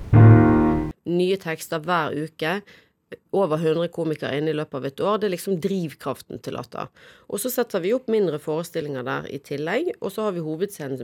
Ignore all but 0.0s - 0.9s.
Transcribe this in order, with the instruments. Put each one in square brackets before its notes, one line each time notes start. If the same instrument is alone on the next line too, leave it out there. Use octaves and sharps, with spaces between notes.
[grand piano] D#2 D#3 A#3 F4 [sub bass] A2